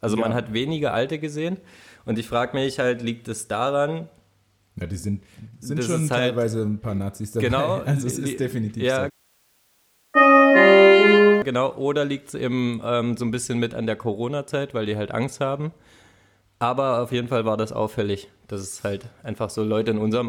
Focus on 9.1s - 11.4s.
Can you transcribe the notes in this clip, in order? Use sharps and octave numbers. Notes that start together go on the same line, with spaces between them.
C#4 D#5
G3 F4
G#3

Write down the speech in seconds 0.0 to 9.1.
Also Ja. man hat wenige Alte gesehen und ich frage mich halt, liegt es daran, Ja, die sind, sind Das schon halt- teilweise ein paar Nazis dabei. Genau. Also es ist definitiv Ja, so.